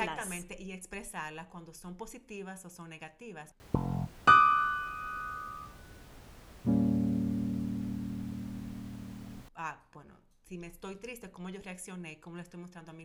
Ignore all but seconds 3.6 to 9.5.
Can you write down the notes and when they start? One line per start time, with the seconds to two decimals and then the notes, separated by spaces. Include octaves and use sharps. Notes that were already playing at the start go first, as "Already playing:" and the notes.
3.74 F1
4.27 D6 D#6 F#6
6.65 E2 A#2 G3 A#3 C#4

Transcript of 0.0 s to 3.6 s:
exactamente, y expresarlas cuando son positivas o son negativas.